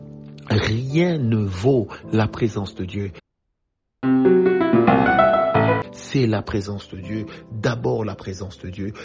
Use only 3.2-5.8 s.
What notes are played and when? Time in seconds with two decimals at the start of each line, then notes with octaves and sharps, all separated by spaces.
4.03 C3
4.25 F#3
4.46 F#4
4.61 E4
4.73 A#2
4.87 C2
5.06 F#5
5.19 E5
5.33 E5
5.54 A1
5.68 B4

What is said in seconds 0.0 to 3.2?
Rien ne vaut la présence de Dieu.